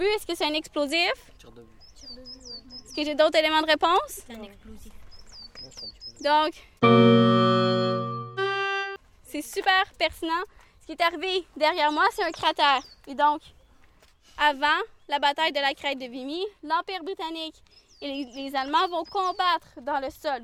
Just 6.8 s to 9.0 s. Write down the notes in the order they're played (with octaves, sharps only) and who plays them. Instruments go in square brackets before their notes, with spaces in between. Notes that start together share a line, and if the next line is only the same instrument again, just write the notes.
[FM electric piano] B2 A#3 D6 [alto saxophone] F#3
[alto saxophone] G4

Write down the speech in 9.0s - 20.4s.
c'est super pertinent. Ce qui est arrivé derrière moi, c'est un cratère. Et donc, avant la bataille de la crête de Vimy, l'Empire britannique et les, Allemands vont combattre dans le sol.